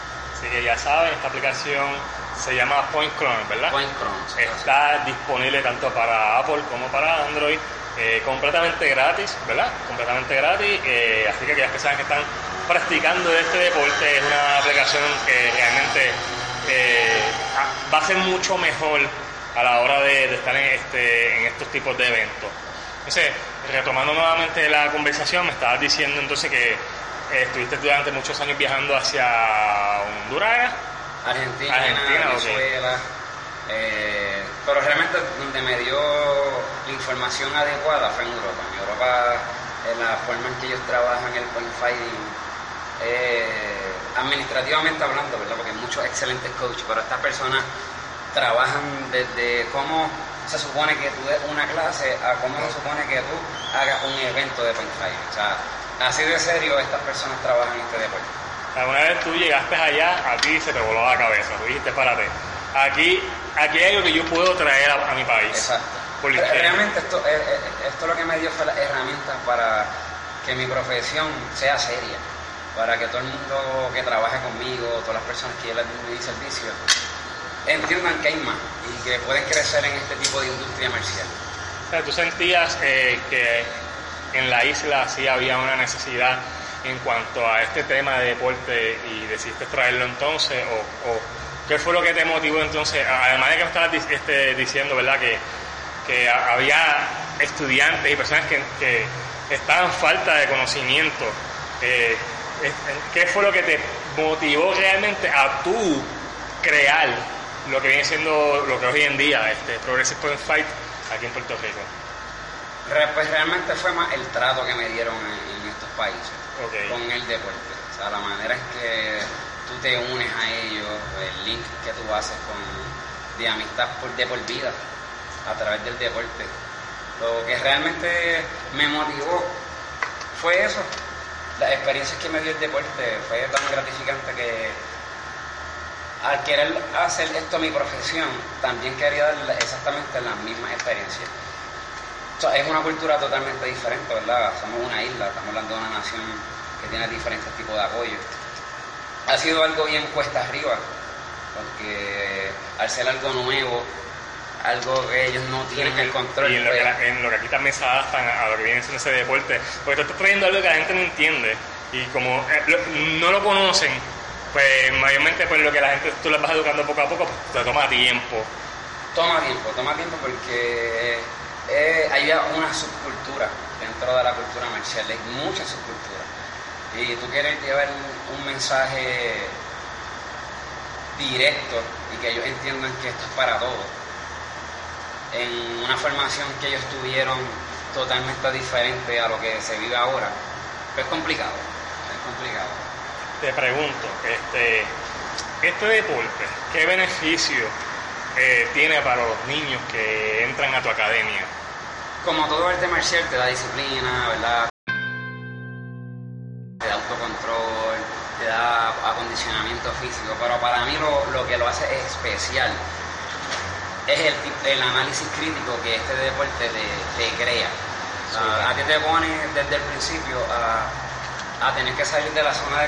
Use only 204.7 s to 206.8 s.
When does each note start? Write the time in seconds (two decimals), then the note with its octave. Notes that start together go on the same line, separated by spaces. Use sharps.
204.88 B1 C5